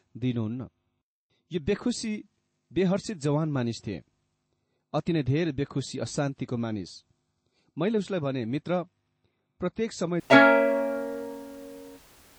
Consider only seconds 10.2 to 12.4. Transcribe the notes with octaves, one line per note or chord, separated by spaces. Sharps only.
A#3 C#4 A#4 C#5 E5 A#5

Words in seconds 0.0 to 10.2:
दिनुहुन्न। यो बेखुसी बेहर्षित जवान मानिस थिए। अति नै धेरै बेखुसी अशान्तिको मानिस। मैले उसलाई भने मित्र प्रत्येक समय